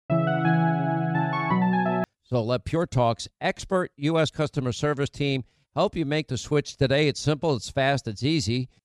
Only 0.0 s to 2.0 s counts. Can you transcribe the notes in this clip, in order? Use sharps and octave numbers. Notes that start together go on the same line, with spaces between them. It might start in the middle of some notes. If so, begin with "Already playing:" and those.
C#3 E3 E5
F#5
C#3 E3 G#5
C#3 E3
C#3 E3 A5
C#6
B2 F#3 B5
A5
G#5
B2 F#3 E5